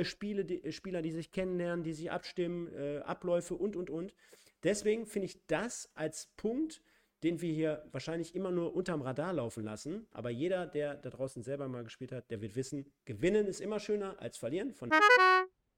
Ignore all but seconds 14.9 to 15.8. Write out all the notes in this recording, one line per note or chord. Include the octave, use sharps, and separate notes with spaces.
D#4
G#4
B4
F#4